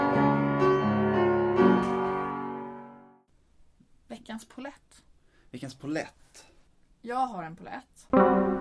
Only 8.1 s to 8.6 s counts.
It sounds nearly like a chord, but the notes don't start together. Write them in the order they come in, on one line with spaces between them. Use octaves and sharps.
C4 G3 F#4